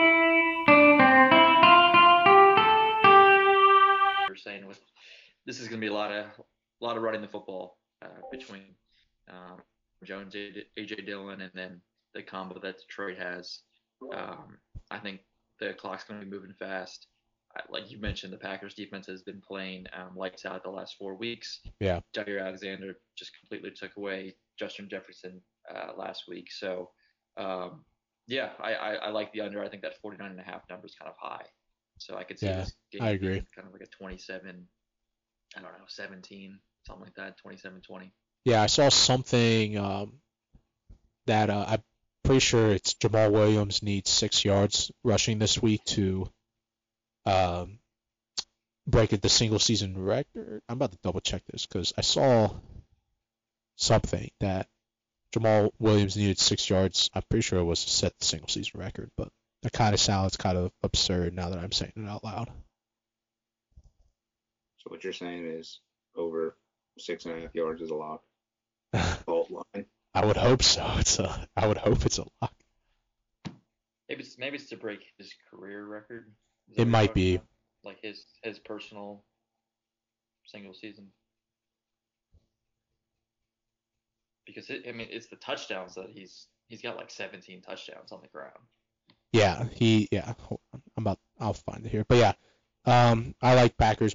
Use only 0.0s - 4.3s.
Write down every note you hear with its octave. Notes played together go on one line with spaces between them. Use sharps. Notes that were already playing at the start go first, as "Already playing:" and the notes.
Already playing: E4
D4
C4
E4
F4
F4
G4
A4
G4